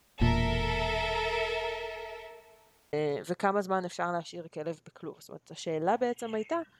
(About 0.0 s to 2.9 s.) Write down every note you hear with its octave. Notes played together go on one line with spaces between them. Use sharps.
E1 A#2 A4 A#4 E5